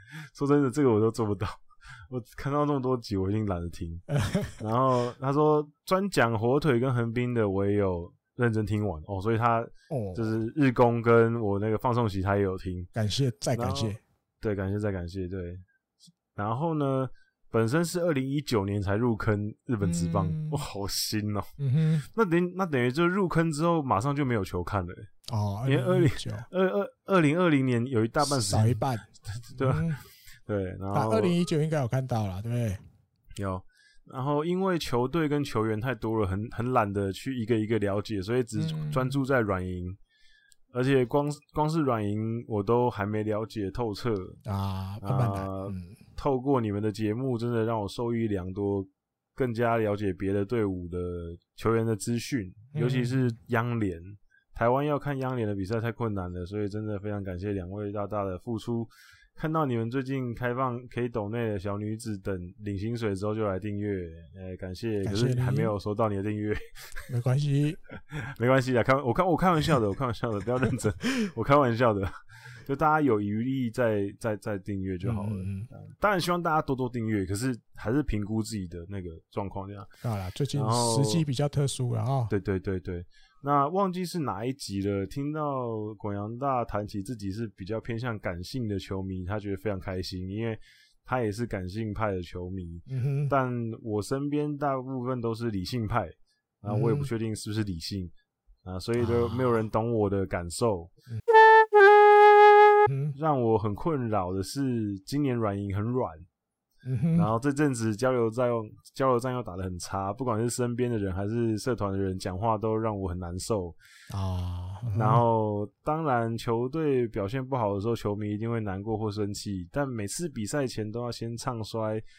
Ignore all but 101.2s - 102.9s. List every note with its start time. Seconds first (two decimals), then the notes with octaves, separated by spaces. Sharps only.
101.28 A#4
101.33 A4
101.73 G#4
101.80 G4
101.87 G#4